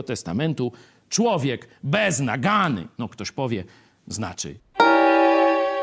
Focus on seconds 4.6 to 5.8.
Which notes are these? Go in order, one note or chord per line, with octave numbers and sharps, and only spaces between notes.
E4 G4 A#4 C#5 D5 G#5